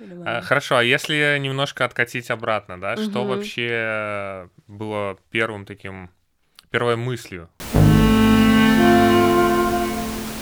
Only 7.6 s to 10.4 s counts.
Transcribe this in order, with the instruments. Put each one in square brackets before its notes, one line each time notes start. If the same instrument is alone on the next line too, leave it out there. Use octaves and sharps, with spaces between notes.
[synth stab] G#1 [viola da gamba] A3 C4
[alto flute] F4